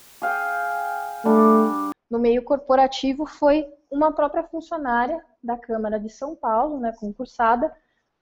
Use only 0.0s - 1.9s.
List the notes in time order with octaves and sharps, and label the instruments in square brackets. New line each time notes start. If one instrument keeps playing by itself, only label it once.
[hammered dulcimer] G#4 F5 G5
[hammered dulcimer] G3 D4 [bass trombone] A3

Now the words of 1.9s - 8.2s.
no meio corporativo foi uma própria funcionária da Câmara de São Paulo, né, concursada,